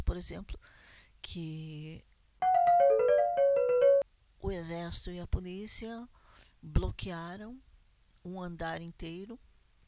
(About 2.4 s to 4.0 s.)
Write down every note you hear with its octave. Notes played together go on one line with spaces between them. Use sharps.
F#5
F5
F5
C#5
A4
B4
D5
F5
C#5
B4
B4
C#5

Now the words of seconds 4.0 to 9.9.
o exército e a polícia bloquearam um andar inteiro